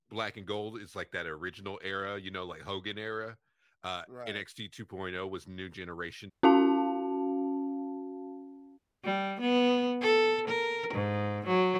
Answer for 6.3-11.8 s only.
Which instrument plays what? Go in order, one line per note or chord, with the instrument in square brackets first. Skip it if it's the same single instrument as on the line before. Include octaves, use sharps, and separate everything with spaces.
[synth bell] C#4 F#4 F5 A5
[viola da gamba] G3
B3
A4
A#4
G#2
F#3